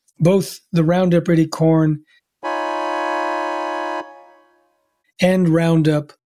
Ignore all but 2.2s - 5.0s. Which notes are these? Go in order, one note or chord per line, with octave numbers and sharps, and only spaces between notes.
D#4 F4 C#5 G#5 B5